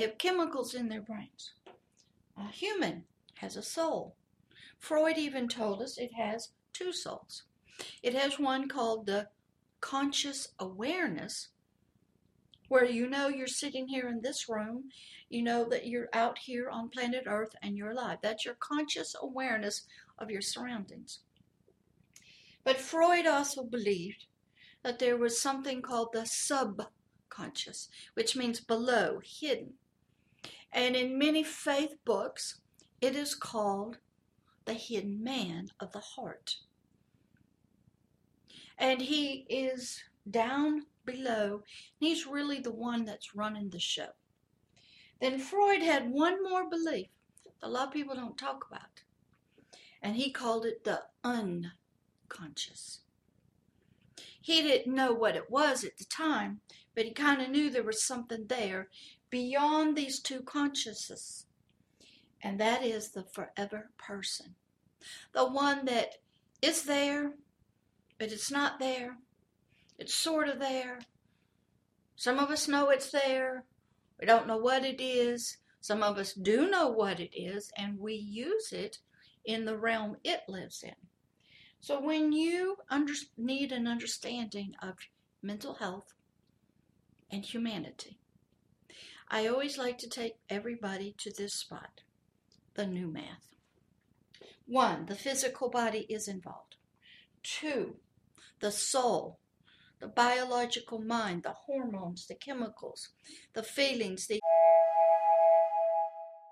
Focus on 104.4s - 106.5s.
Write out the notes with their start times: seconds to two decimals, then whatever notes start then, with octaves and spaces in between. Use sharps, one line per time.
104.43 E5 G#5